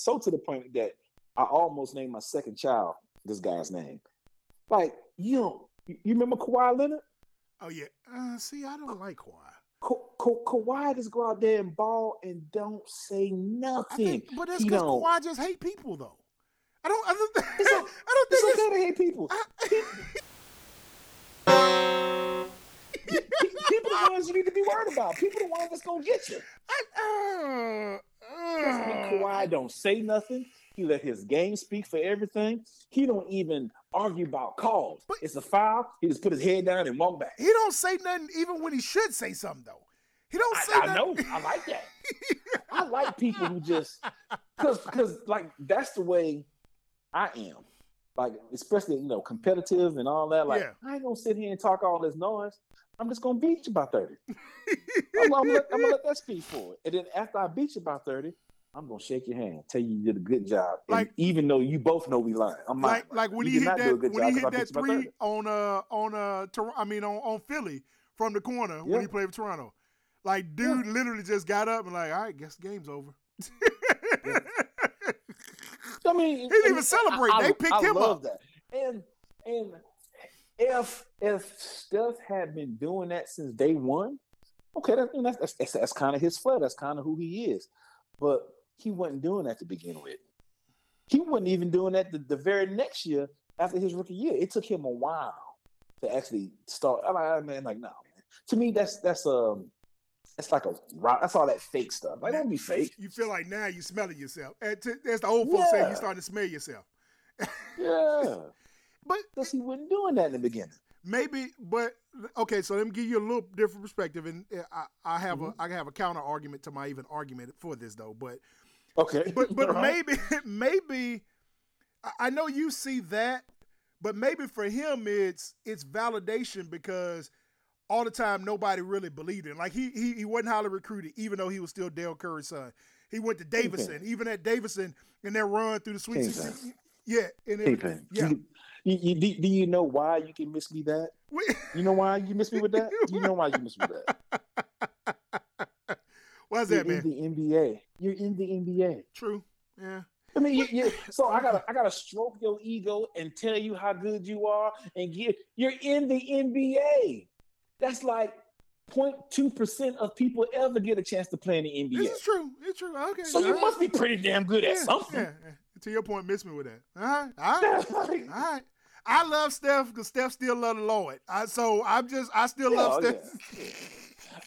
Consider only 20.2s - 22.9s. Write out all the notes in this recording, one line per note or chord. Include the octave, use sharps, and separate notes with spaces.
F#3 C4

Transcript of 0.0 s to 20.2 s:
So to the point that I almost named my second child this guy's name. Like, you know, you remember Kawhi Leonard? Oh yeah. Uh, see, I don't like Kawhi. Ka- Ka- Kawhi just go out there and ball and don't say nothing. Think, but that's because Kawhi just hate people, though. I don't. I don't, I don't think it's okay to hate people. I,